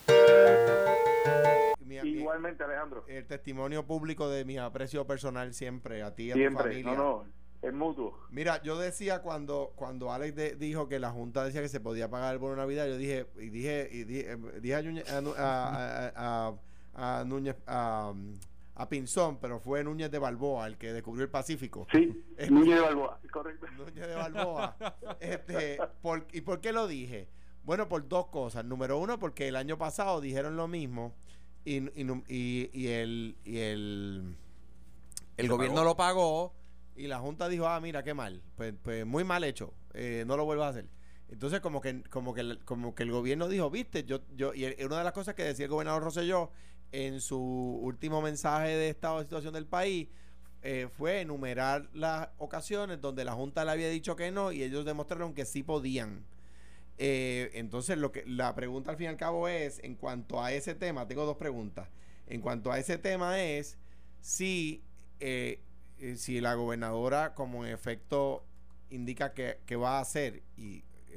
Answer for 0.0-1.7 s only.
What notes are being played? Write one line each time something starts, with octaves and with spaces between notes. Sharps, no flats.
G3 A#4
G3
A#2
G3
A3
A3
D3
A3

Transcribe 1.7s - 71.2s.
y mi- Igualmente, Alejandro. el testimonio público de mi aprecio personal siempre a ti y a tu Siempre. familia. No, no, es mutuo. Mira, yo decía cuando cuando Alex de- dijo que la Junta decía que se podía pagar el bono de Navidad, yo dije y dije y dije, eh, dije a, Núñez- a Nu- a- a- a- a Núñez a, a Pinzón, pero fue Núñez de Balboa el que descubrió el Pacífico. Sí, Eh, Núñez de Balboa, correcto. Núñez de Balboa. este, por- ¿Y por qué lo dije? Bueno, por dos cosas. Número uno, porque el año pasado dijeron lo mismo y, y, nu- y- y el, y el, el gobierno lo pagó y la Junta dijo, ah, mira, qué mal. Pues, pues muy mal hecho. Eh, no lo vuelvas a hacer. Entonces, como que, como que, el- como que el gobierno dijo, viste, yo, yo, y una de las cosas que decía el gobernador Rosselló en su último mensaje de estado de situación del país eh, fue enumerar las ocasiones donde la Junta le había dicho que no y ellos demostraron que sí podían. Eh, entonces, lo que la pregunta al fin y al cabo es, en cuanto a ese tema, tengo dos preguntas. En cuanto a ese tema es si, eh, eh, si la gobernadora, como en efecto indica que, que va a hacer, y